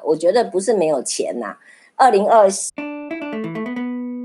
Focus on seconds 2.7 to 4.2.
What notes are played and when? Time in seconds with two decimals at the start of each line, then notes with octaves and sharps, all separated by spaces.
2.78 D4
3.11 E4
3.22 D4
3.33 A3
3.44 E3
3.55 A3
3.66 B3
3.76 B3